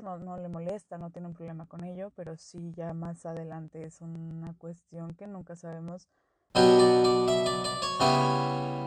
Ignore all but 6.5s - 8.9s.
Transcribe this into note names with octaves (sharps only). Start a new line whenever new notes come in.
B2 F#3 B3 D4 G4
D5
D5
E5
D5
D5
C#5
C#3 G3 B3 E4